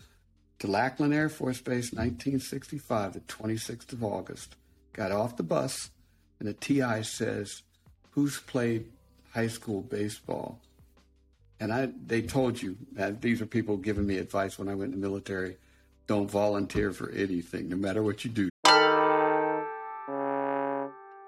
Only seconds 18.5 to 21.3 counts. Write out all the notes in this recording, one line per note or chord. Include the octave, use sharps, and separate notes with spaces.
D#3 G4 A4 B5 F6
C#3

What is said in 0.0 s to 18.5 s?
to Lackland Air Force Base, 1965, the 26th of August. Got off the bus, and the TI says, "Who's played high school baseball?" And I, they told you that these are people giving me advice when I went in the military. Don't volunteer for anything, no matter what you do.